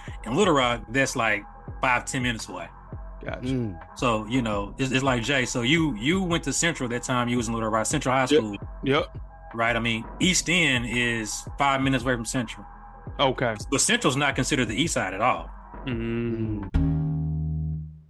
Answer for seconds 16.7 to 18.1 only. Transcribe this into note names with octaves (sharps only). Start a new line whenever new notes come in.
D#2 C#4